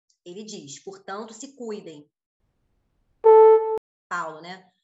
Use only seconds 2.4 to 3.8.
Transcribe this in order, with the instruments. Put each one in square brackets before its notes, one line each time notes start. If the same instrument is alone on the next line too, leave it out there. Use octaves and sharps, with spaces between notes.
[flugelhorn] A4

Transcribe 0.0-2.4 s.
ele diz: portanto, se cuidem.